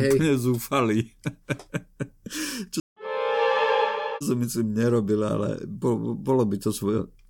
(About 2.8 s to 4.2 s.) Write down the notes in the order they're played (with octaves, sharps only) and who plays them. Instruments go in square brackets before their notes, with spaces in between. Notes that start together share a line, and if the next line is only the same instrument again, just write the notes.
[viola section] A4 A#4 C5 D5 G#5 A5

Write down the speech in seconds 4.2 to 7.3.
som myslím nerobil, ale bol, bolo by to svojo,